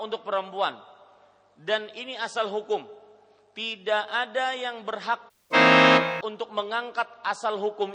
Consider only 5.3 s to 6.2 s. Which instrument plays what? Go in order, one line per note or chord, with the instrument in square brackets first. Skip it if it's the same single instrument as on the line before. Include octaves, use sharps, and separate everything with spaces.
[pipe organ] E3 A#3 C4 D#4 C5 C#5